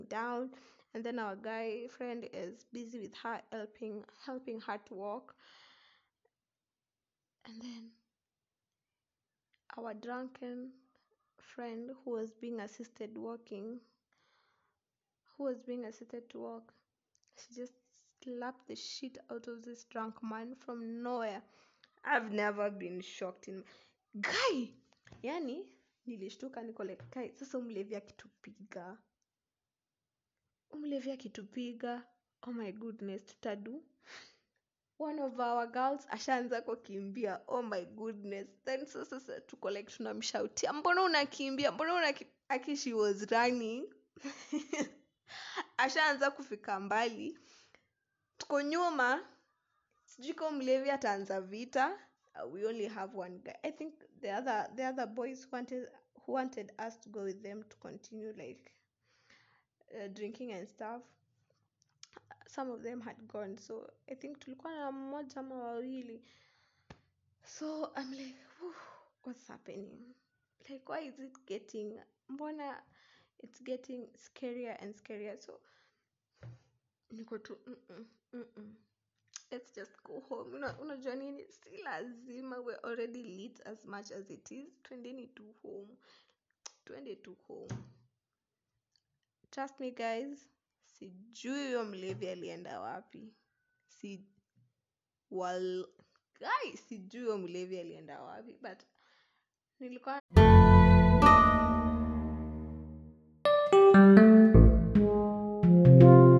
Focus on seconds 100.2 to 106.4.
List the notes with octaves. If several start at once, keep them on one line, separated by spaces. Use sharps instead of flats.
F#1 F2 F3 A3 B4
D#2 D4 D#5
D5
G4
G3
A3
A1
G#3
F3
C3
F4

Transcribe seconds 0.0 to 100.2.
down. And then our guy friend is busy with her helping helping her to walk. And then our drunken friend who was being assisted walking who was being assisted to walk she just slapped the shit out of this drunk man from nowhere i've never been shocked in guy! Yani nilishtuka niko like guy sasa umlevi akitupiga umlevi akitupiga oh my goodness tutadu. One of our girls ashaanza kukimbia. Oh my goodness. Then sasa sasa tuko like tunamshautia mbona unakimbia? Mbona una aki she was running. Ashaanza kufika mbali. Tuko nyuma sijui ko mlevi ataanza vita. Uh, we only have one guy. I think the other the other boys wanted who wanted us to go with them to continue like uh, drinking and stuff some of them had gone. So i think tulikuwa na mmoja ama wawili. So i'm like what's happening? Like why is it getting mbona it's getting scarier and scarier? So niko tu mm-mm, mm-mm. Let's just go home. Una- unajua nini si lazima we already lit as much as it is. Twendeni to home. Twende to home. Trust me guys. Sijui huyo mlevi alienda wapi. Si wal guy sijui huyo mlevi alienda wapi but nilikuwa